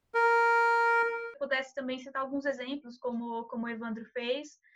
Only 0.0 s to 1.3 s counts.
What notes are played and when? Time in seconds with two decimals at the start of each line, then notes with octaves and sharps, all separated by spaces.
0.14 A#4